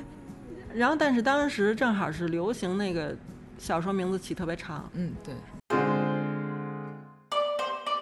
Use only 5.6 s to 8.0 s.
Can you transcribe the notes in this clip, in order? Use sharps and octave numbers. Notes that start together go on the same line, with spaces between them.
D3 G#3 C4 F4 G#4 C5
D5
C5
D5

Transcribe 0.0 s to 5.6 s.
然后但是当时正好是流行那个小说名字起特别长，嗯对，